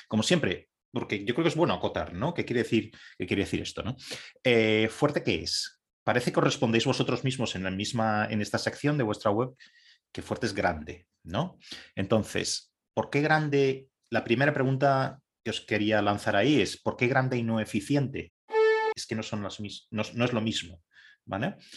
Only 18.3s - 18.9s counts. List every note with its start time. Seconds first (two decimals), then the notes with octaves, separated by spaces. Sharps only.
18.51 A4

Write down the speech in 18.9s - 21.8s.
Es que no, son las no, no es lo mismo, ¿vale?